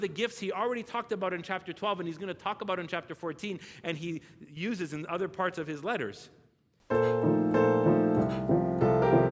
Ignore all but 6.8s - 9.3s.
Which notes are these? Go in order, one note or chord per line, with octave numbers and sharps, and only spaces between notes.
A#2 A4 C5
F3 A3 D#4
A#2 A4 C5
F3 A3 D#4
C2
C3 F3
C2 F4 A4
G4 A#4
C3 F3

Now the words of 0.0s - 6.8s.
the gifts he already talked about in chapter 12, and he's going to talk about in chapter 14, and he uses in other parts of his letters.